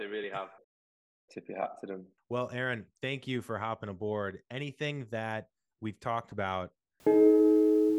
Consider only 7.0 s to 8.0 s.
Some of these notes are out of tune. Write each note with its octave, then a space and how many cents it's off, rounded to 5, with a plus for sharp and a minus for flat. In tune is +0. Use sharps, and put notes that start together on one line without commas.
D#4 +25 G#4 +45